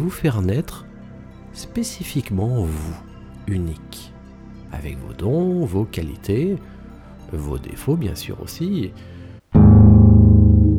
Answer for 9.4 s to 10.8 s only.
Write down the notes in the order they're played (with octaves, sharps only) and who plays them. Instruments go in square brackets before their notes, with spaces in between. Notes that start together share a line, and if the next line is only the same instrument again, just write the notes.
[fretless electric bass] D#2 G#2